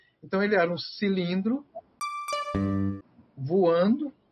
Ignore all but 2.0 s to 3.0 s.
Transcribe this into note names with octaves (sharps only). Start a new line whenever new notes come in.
D6
D5 D6
G2